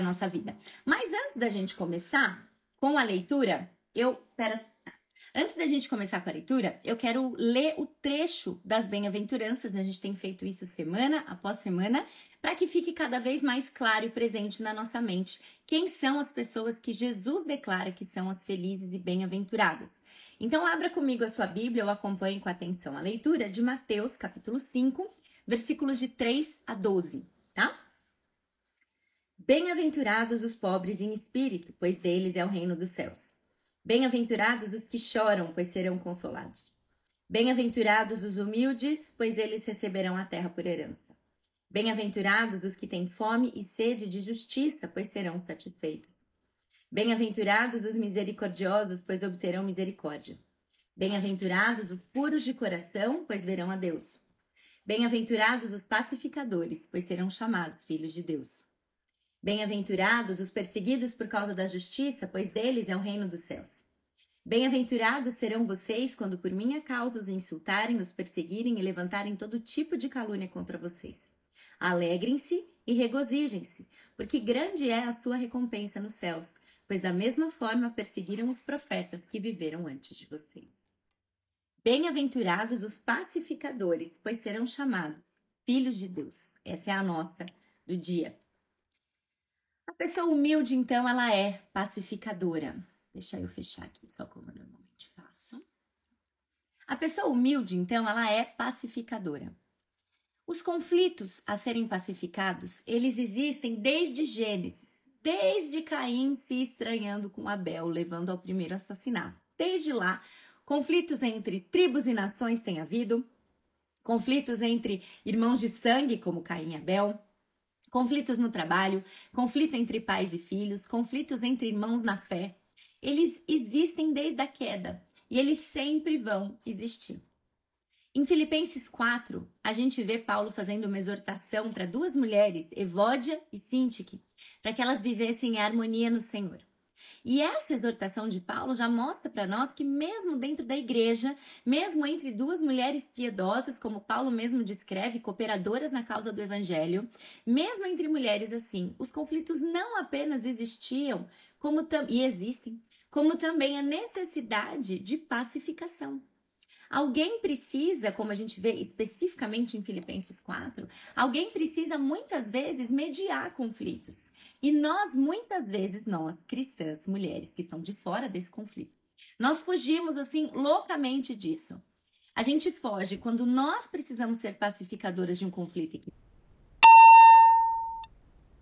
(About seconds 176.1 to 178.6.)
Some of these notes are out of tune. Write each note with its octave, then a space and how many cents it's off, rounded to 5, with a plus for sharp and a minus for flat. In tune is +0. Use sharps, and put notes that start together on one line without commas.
A#5 -45